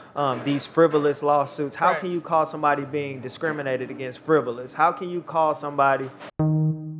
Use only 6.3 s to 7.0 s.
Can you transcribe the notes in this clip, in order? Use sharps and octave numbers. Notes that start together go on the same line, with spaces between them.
D#3